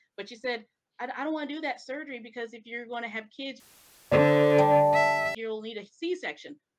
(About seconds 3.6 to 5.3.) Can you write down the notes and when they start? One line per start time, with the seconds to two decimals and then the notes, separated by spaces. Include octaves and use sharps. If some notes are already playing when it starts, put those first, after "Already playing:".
4.12 D3 A4 C5 D5
4.58 G3 A5
4.94 E5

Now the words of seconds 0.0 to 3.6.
But she said I, I don't want to do that surgery because if you're going to have kids,